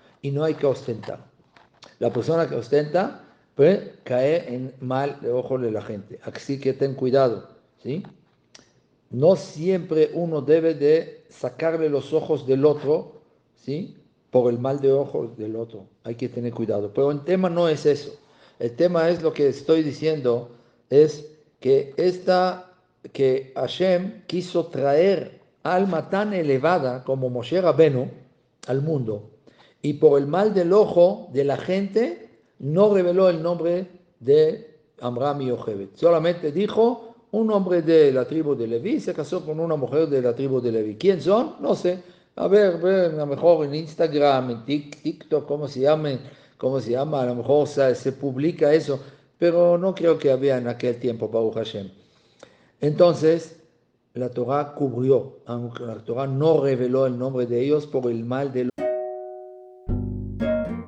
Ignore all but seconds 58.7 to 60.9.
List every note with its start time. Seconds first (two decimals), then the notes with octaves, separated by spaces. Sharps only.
58.78 F#4 D#5 F#5
59.89 G1 G2 B2
60.40 A#3 C#5 D#5
60.65 F2 A#3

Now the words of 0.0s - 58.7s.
y no hay que ostentar. La persona que ostenta puede caer en mal de ojo de la gente. Así que ten cuidado, ¿sí? No siempre uno debe de sacarle los ojos del otro, ¿sí? Por el mal de ojo del otro. Hay que tener cuidado. Pero el tema no es eso. El tema es lo que estoy diciendo, es que esta, que Hashem quiso traer alma tan elevada como Moshe Rabenu al mundo y por el mal del ojo de la gente no reveló el nombre de Amram y Yochebed. Solamente dijo un hombre de la tribu de Leví se casó con una mujer de la tribu de Leví. ¿Quién son? No sé. A ver, a lo mejor en Instagram, en TikTok, ¿cómo se llaman? ¿cómo se llama? A lo mejor se, publica eso, pero no creo que había en aquel tiempo, Baruch Hashem. Entonces, la Torah cubrió, la Torah no reveló el nombre de ellos por el mal del